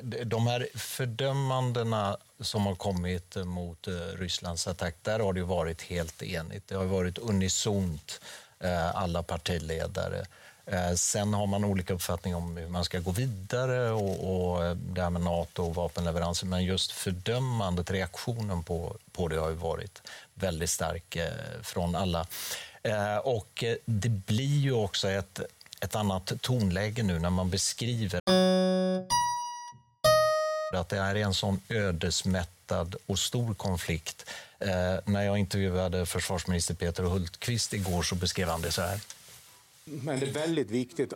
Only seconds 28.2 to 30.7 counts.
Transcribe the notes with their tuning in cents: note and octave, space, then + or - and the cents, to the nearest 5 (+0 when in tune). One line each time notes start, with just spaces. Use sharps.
F#3 +5
B5 -40
D#5 +0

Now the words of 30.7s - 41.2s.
att det är en sån ödesmättad och stor konflikt. Eh, när jag intervjuade försvarsminister Peter Hultqvist igår så beskrev han det så här. Men det är väldigt viktigt